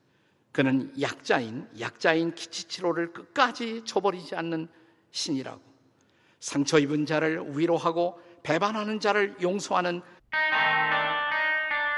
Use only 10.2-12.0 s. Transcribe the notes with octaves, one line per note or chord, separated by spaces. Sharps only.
D#4
D#3 A3 C4 D#4
D4
D#4
D4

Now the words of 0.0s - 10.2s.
그는 약자인, 약자인 키치치로를 끝까지 저버리지 않는 신이라고. 상처 입은 자를 위로하고 배반하는 자를 용서하는